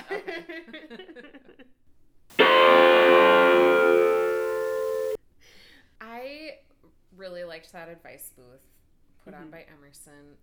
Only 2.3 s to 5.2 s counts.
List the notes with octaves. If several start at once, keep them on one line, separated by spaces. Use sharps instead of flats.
A4 C5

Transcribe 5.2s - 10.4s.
I really liked that advice booth put on Mhm. by Emerson.